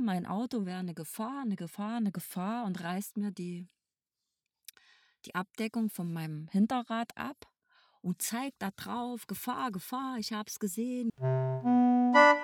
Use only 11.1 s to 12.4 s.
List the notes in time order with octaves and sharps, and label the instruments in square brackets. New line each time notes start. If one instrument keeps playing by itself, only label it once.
[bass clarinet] C3
B3
[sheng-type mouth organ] D4 B5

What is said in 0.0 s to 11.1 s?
mein Auto wäre eine Gefahr, eine Gefahr, eine Gefahr und reißt mir die, die Abdeckung von meinem Hinterrad ab und zeigt da drauf, Gefahr, Gefahr, ich hab's gesehen,